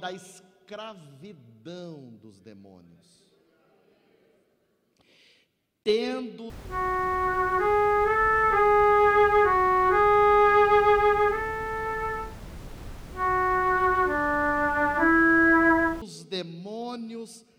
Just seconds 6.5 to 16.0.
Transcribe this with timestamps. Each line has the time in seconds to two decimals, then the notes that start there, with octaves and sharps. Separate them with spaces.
6.67 F#4
7.59 G#4
8.06 A4
8.52 G#4
9.45 F#4
9.91 G#4
11.30 A4
13.14 F#4
14.07 D4
14.99 E4